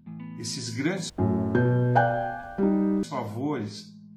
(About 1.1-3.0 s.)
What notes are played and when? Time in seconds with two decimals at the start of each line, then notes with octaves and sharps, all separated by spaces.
1.18 F#2 A2
1.55 B2 G6
1.95 D5 F5 G5 G#5 F#6 G6
2.58 G3 D#4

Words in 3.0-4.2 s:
favores